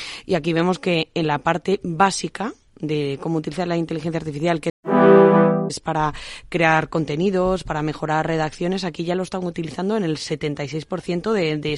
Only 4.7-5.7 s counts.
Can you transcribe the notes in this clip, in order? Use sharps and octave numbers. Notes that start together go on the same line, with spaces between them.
E3 G3 B3 G4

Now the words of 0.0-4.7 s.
Y aquí vemos que en la parte básica de cómo utilizar la inteligencia artificial, que